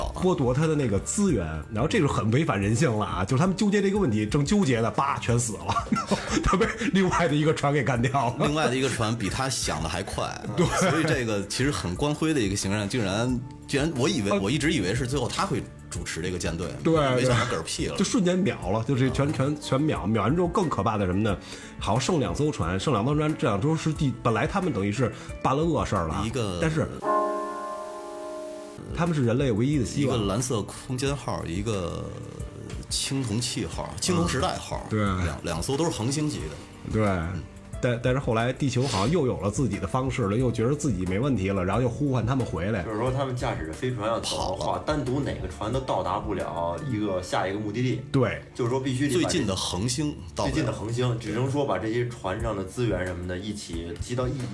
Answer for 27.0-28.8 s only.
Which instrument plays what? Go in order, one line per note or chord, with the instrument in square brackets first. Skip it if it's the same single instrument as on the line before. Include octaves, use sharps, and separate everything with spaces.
[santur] G3 G#3 D4 F4